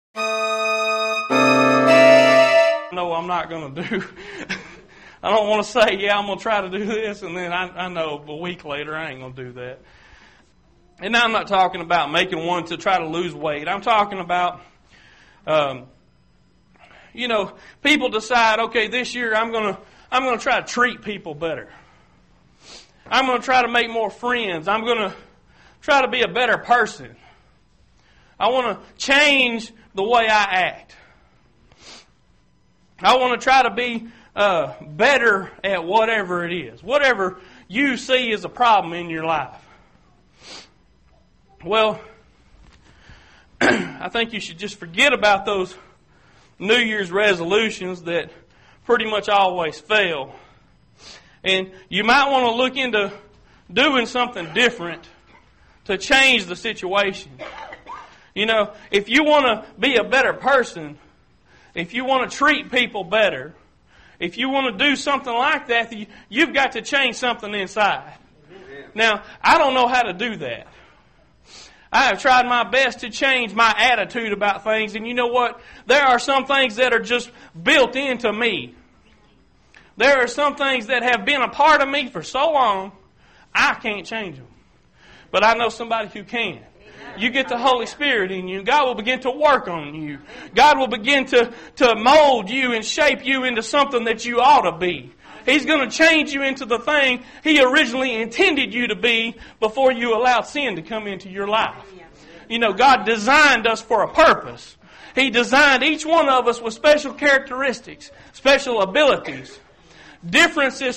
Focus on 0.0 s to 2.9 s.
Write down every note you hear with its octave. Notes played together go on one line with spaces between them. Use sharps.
A3 D#6
C3 A#3 D4 A4 D#6
D#4 D5 E5 E6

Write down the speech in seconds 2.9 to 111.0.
know I'm not going to do. I don't want to say, yeah, I'm going to try to do this, and then I, I know a week later I ain't going to do that. And I'm not talking about making one to try to lose weight. I'm talking about, um, you know, people decide, okay, this year I'm going to I'm going to try to treat people better. I'm going to try to make more friends. I'm going to try to be a better person. I want to change the way I act. I want to try to be uh, better at whatever it is, whatever you see as a problem in your life. Well, I think you should just forget about those New Year's resolutions that pretty much always fail. And you might want to look into doing something different to change the situation. You know, if you want to be a better person, if you want to treat people better, if you want to do something like that, you've got to change something inside. Now, I don't know how to do that. I have tried my best to change my attitude about things, and you know what? There are some things that are just built into me. There are some things that have been a part of me for so long, I can't change them. But I know somebody who can. You get the Holy Spirit in you, God will begin to work on you. God will begin to, to mold you and shape you into something that you ought to be. He's going to change you into the thing He originally intended you to be before you allowed sin to come into your life. You know, God designed us for a purpose. He designed each one of us with special characteristics, special abilities, differences